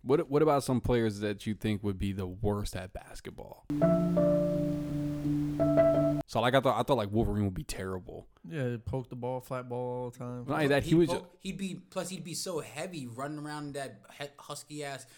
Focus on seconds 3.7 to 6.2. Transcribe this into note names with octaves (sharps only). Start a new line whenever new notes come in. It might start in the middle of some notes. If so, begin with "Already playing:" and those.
Already playing: D3
F3 E5
D3 D5
D3
D3
D3
D3 E5
E5
D3 E5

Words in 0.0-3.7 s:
What What about some players that you think would be the worst at basketball?